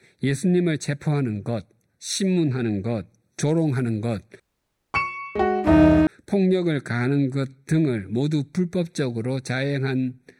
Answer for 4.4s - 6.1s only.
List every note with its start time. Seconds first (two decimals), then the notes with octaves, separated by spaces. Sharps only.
4.94 C#6 C#7 E7
5.35 G#3 F#4
5.66 E1 C2 D#4 D#5